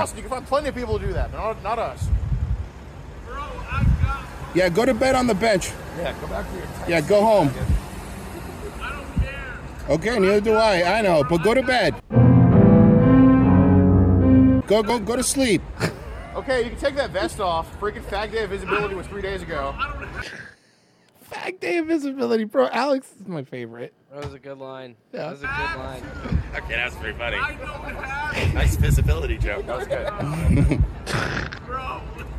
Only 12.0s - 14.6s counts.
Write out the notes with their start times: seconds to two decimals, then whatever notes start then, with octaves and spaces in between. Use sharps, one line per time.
12.14 A1 F2 B2 F3 A#3 C4
12.49 G1 D2 A2 C3 E3 G3
13.00 B1 C3 C4
13.39 G1 F#2 C#3 F#3
13.87 C2 F#2
14.22 A#2 C4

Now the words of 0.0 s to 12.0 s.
awesome. You can find plenty of people to do that, not, not us. Yeah, go to bed on the bench. Yeah, go back to your Yeah, go home. I don't care. Okay, neither do I. I know, but go to bed.